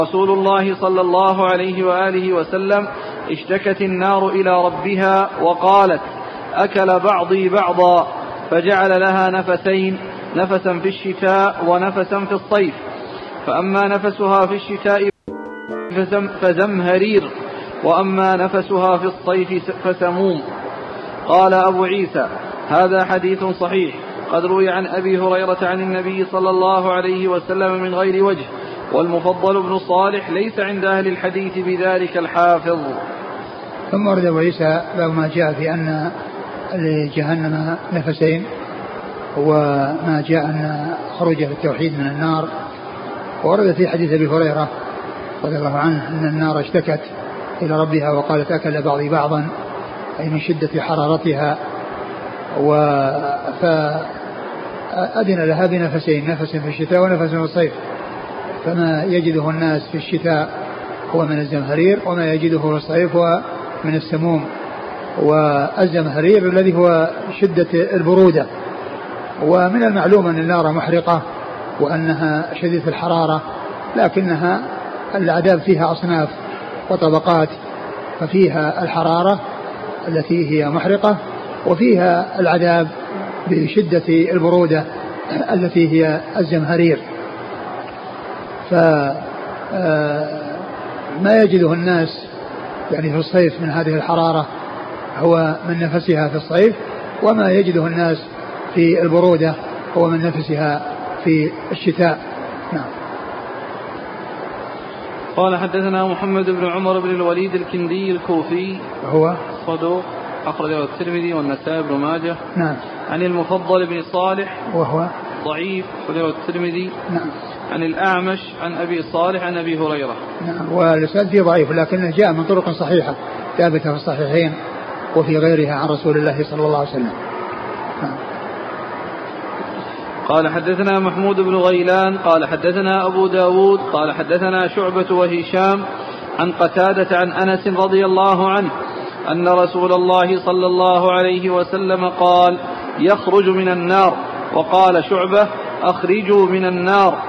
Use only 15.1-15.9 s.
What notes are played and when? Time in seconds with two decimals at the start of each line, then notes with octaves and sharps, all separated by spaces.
15.28 A3 D4 D#4 G4 A#4 B4
15.46 B4
15.68 A3 F4 A4 D5 D#5 F5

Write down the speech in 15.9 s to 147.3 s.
فزم فزمهرير وأما نفسها في الصيف فسموم. قال أبو عيسى هذا حديث صحيح قد روي عن أبي هريرة عن النبي صلى الله عليه وسلم من غير وجه والمفضل بن صالح ليس عند أهل الحديث بذلك الحافظ. ثم ورد أبو عيسى باب ما جاء في أن لجهنم نفسين وما جاء أن خرج التوحيد من النار. ورد في حديث أبي هريرة رضي الله عنه أن النار اشتكت إلى ربها وقالت أكل بعضي بعضا أي من شدة حرارتها. و فأذن لها بنفسين نفس في الشتاء ونفس في الصيف. فما يجده الناس في الشتاء هو من الزمهرير وما يجده في الصيف هو من السموم. والزمهرير الذي هو شدة البرودة. ومن المعلوم أن النار محرقة وأنها شديدة الحرارة لكنها العذاب فيها أصناف وطبقات ففيها الحرارة التي هي محرقة وفيها العذاب بشدة البرودة التي هي الزمهرير. فما آه، يجده الناس يعني في الصيف من هذه الحرارة هو من نفسها في الصيف وما يجده الناس في البرودة هو من نفسها في الشتاء. نعم. قال حدثنا محمد بن عمر بن الوليد الكندي الكوفي. هو؟ صدوق أخرجه الترمذي والنسائي بن ماجه. نعم. عن المفضل بن صالح. وهو؟ ضعيف أخرجه الترمذي. نعم. عن الأعمش عن أبي صالح عن أبي هريرة. نعم. والإسناد فيه ضعيف لكنه جاء من طرق صحيحة ثابتة في الصحيحين. وفي غيرها عن رسول الله صلى الله عليه وسلم. قال حدثنا محمود بن غيلان قال حدثنا أبو داود قال حدثنا شعبة وهشام عن قتادة عن أنس رضي الله عنه أن رسول الله صلى الله عليه وسلم قال يخرج من النار. وقال شعبة أخرجوا من النار.